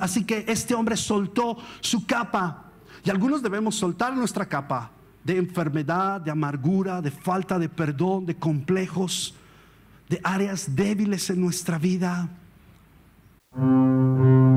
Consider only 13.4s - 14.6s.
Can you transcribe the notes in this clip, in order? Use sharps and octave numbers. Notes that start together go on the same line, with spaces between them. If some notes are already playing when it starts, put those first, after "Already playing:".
C3
C3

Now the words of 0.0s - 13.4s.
Así que este hombre soltó su capa. Y algunos debemos soltar nuestra capa de enfermedad, de amargura, de falta de perdón, de complejos, de áreas débiles en nuestra vida.